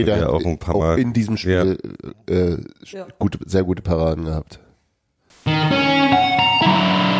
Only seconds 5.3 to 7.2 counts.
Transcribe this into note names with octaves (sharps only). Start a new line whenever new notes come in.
D#3
C#4
F#5
A#5
F#3 E4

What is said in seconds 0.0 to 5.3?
der ja auch ein paar auch Mal. in diesem Spiel äh, Ja. gute, sehr gute Paraden gehabt.